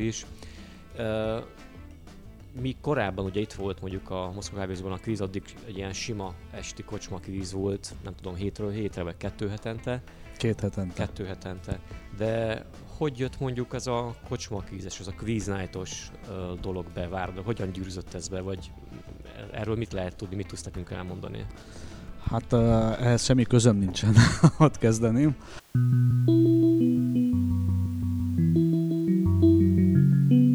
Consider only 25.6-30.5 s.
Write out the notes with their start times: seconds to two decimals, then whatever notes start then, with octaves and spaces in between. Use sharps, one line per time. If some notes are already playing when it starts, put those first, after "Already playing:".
25.75 B2
25.93 B2
26.10 B2
26.28 E4
26.46 E4
26.63 E4
26.81 B3
26.97 B2
27.15 B3
27.33 F#2
27.51 F#2
27.68 F#2
27.85 F#2
28.02 F#2
28.20 F#2
28.38 E3
28.56 E4
28.73 E4
28.91 E4
29.08 F#3
29.26 F#2
29.42 E4
29.60 F#3
29.78 F#3
29.95 C#3
30.12 C#3
30.31 B3